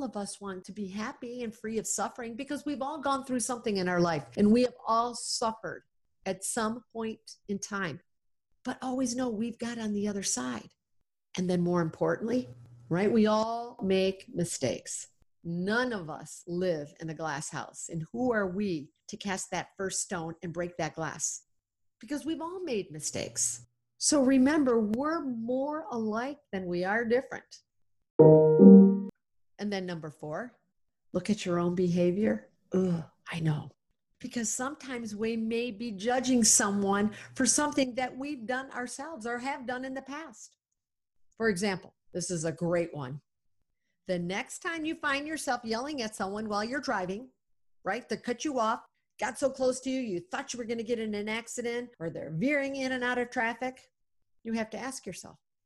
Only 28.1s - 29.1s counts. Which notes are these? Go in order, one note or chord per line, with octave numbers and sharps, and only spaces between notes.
D#3 A#4
G3 A#3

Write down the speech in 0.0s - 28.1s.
of us want to be happy and free of suffering because we've all gone through something in our life and we have all suffered at some point in time but always know we've got on the other side. And then, more importantly, right, we all make mistakes. None of us live in a glass house. And who are we to cast that first stone and break that glass? Because we've all made mistakes. So remember, we're more alike than we are different.